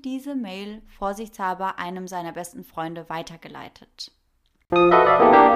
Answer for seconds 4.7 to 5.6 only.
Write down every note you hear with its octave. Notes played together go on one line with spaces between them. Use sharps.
F3 D#6
F#4 A4 B4 D#5 E5
D5 E5 F5
A#3 B3 E4 G4 A4
A#3 D4 G4